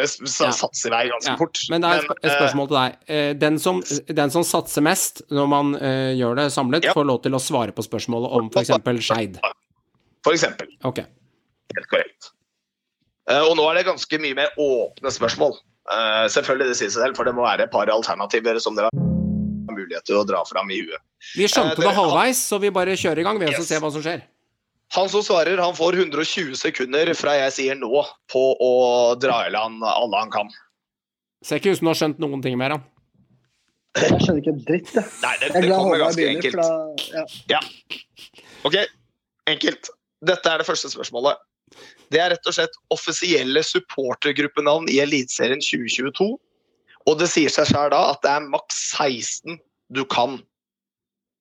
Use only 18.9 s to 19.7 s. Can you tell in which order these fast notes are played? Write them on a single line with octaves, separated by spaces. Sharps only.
C#3 F3 G#3 E2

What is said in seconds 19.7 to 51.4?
har mulighet til å dra fram i huet. Vi Eh, skjønte dere- det halvveis, så vi bare kjører i gang ved yes. og ser hva som skjer. Han som svarer, han får 120 sekunder fra jeg sier nå på å dra i land alle han kan. Ser ikke ut som du har skjønt noen ting mer, han. Jeg skjønner ikke en dritt, jeg. Nei, det, Jeg det kommer ganske begynner, enkelt. Fra, ja. ja. Ok, enkelt. Dette er det første spørsmålet. Det er rett og slett offisielle supportergruppenavn i Eliteserien 2022. Og det sier seg sjøl da at det er maks 16 du kan.